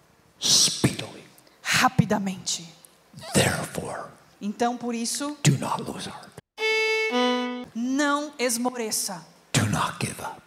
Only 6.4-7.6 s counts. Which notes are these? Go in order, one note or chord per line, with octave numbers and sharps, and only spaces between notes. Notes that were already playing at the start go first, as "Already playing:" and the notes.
A4
B3